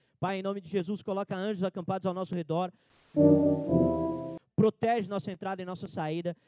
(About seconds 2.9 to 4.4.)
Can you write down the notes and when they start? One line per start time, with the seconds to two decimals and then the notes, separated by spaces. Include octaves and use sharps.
3.16 F#2 D#3 D4
3.66 E2 C3 F3 E4